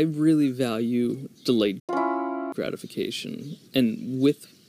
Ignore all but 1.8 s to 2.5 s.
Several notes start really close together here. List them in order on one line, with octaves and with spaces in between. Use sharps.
F4 C#4 E4